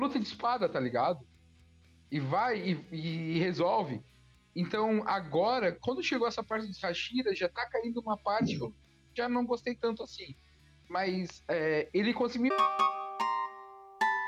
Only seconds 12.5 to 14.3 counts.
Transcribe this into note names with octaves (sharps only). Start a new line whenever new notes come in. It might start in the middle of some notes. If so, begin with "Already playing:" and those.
Already playing: G4 D#5
C#6 D#6
C#6 D#6
A#5 C6
A5 B5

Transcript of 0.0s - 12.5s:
luta de espada, tá ligado? E vai e, e resolve. Então, agora, quando chegou essa parte dos Hashira, já tá caindo uma parte que eu já não gostei tanto assim. Mas é, ele conseguiu